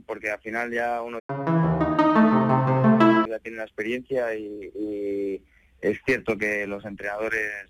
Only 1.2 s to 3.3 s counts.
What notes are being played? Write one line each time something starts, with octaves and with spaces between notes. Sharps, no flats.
C#3
E3
D#2
D#4
D#4
A3
C3
C3
C3
A3
E4